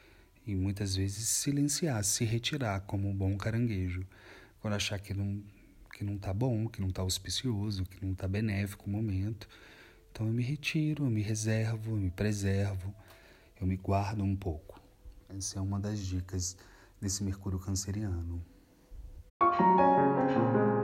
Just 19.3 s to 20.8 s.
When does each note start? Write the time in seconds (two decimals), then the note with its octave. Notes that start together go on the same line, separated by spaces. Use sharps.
19.41 F4 C#6
19.59 F#3 A#5
19.78 C#4 G#5
19.97 C#3
20.17 C4
20.36 A#2
20.54 G#3